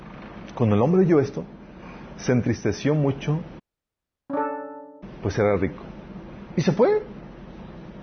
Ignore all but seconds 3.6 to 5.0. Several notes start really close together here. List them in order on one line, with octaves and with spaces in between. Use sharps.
C#4 D4 A4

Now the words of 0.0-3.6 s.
Cuando el hombre oyó esto, se entristeció mucho,